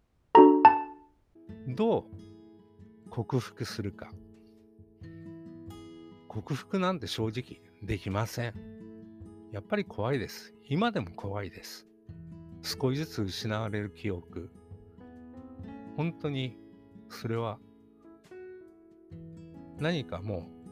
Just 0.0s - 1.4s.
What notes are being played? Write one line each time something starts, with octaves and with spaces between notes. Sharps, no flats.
D4 F#4 A4 A#5
A5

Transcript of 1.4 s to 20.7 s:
どう克服するか。克服なんて正直できません。やっぱり怖いです。今でも怖いです。少しずつ失われる記憶。本当にそれは何かも